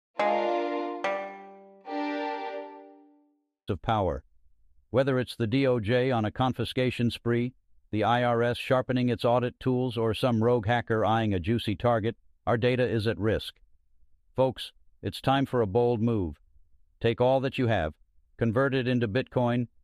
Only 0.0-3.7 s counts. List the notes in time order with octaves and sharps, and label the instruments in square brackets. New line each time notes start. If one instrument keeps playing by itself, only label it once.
[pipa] G#3 [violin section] D4 F4 A#4
[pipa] G3
[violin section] D4 G4 A#4